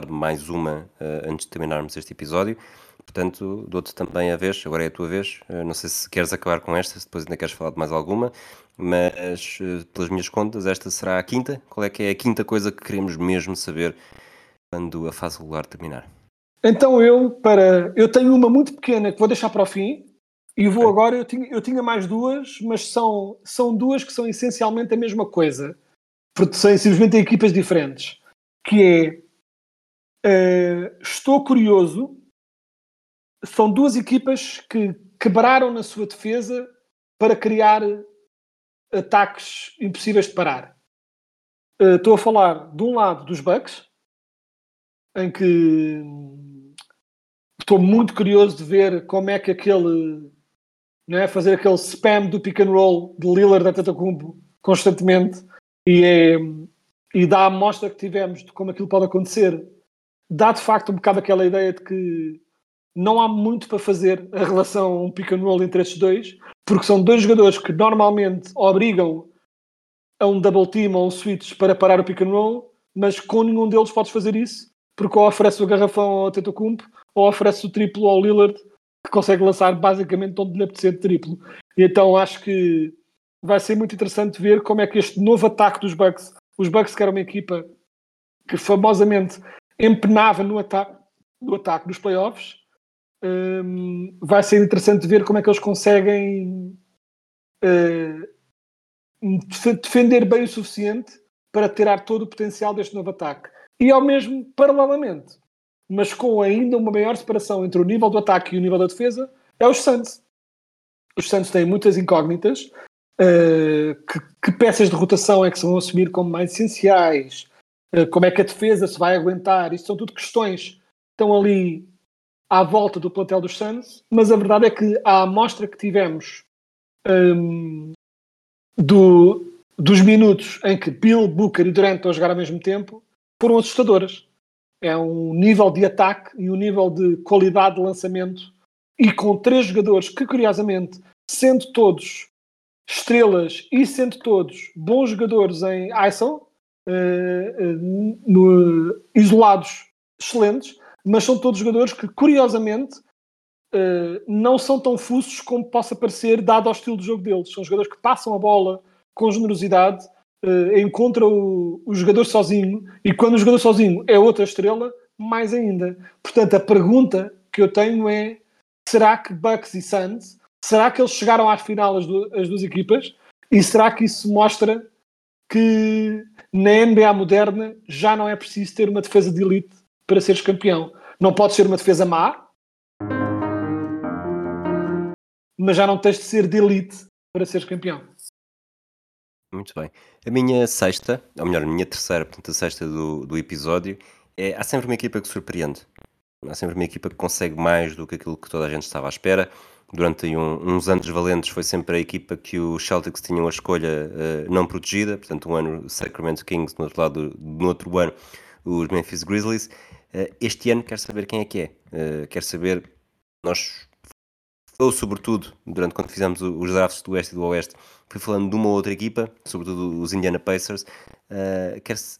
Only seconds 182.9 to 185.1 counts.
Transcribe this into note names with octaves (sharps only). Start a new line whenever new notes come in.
G#2
C4
G#2
G#2 D#4
D#3
D#3
F2
F3
F2
F3 D#4
F3